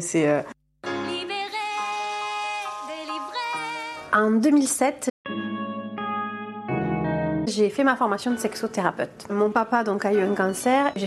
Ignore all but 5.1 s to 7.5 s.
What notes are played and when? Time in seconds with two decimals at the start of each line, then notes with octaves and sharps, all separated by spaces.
5.26 A2 G#3 C#4 C#5
5.98 G#4
6.68 D#2 C#3 E3 G#3 F#4
7.04 D#4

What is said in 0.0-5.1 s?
c'est euh, En 2007,